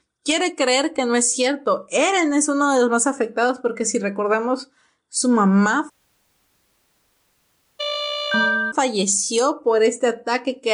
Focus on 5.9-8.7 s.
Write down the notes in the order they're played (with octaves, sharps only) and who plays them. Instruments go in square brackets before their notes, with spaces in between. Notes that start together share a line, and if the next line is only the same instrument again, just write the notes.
[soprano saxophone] D5
[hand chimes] A3 G6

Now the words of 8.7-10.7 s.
falleció por este ataque que